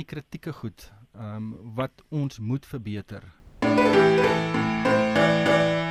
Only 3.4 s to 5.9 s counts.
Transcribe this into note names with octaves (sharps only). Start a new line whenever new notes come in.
A2 D4
B4
A4
E3 G4
B4
E3 A4
A2
A2 C5
E3 D5
E3 D5